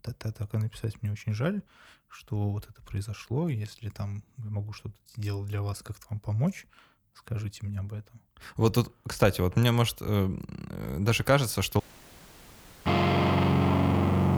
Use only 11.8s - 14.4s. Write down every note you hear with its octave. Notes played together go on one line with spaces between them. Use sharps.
F#2 C#3 G#3 F4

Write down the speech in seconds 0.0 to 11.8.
так, так и написать мне очень жаль, что вот это произошло. Если там я могу что-то сделать для вас, как-то вам помочь, скажите мне об этом. Вот тут, кстати, вот мне, может, э, даже кажется, что